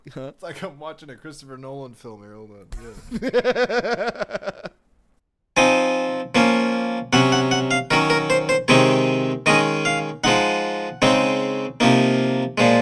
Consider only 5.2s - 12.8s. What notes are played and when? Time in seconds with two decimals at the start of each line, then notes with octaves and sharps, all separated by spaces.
5.57 F3 C4 D#4 G#5
6.35 F3 A#3 C#4
7.13 C3 F#3 C#4 F#5
7.32 F#5
7.51 F#5
7.71 F5
7.91 D#3 F#3 C#4 A#4
8.10 A#4
8.30 C5
8.49 C5
8.68 C3 D#3 G#3 C4 D#4 C#5
9.46 D#3 G#3 C#4 D#5
9.85 F5
10.24 F3 G#3 D#4 F#5
11.02 C#3 G#3 C4 D#4
11.80 C3 F3 A#3 D#4
12.58 A#2 F3 G#3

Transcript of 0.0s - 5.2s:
Huh? it's like I'm watching a Christopher Nolan film here. Hold on. Yeah.